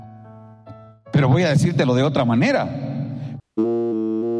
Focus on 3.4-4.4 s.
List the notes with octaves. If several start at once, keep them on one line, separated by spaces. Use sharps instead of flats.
A2
A#2
A2
A#2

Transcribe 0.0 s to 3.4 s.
Pero voy a decírtelo de otra manera.